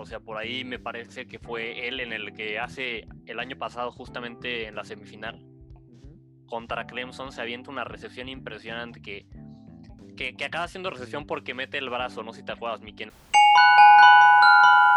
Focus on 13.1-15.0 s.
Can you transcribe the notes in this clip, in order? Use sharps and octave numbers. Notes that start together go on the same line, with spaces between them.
G#5 C#7 F7
B5 F#6
G#5
B5 F#6
B5
F6
B5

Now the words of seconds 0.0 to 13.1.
O sea, por ahí me parece que fue él en el que hace el año pasado, justamente en la semifinal, contra Clemson, se avienta una recepción impresionante que que, acaba siendo recepción porque mete el brazo, no sé si te acuerdas, Miki, en